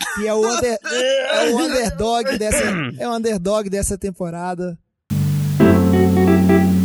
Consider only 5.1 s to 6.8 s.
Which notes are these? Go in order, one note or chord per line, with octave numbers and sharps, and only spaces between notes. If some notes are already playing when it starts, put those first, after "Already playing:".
Already playing: G2 D3 A3
F#2 F#3 A3 C4 E4 G4
F#4
F#4
E4 G4
E4 G4